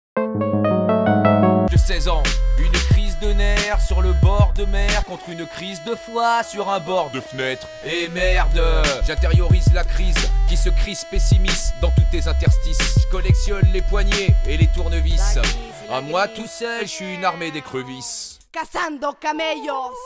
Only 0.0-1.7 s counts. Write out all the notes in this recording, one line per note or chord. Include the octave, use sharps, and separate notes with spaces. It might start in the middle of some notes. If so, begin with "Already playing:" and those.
A3 C5
G#2
C#5
G#2
D#5
F#3
A3 E5
G#2 F#5
G#2 E5
F#3 C#5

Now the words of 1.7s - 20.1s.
de 16 ans. Une crise de nerfs sur le bord de mer contre une crise de foi sur un bord de fenêtre. Et merde, j'intériorise la crise qui se crise pessimiste dans tous tes interstices. Je collectionne les poignées et les tournevis. À moi tout seul, je suis une armée d'écrevisses. Cazando camellos.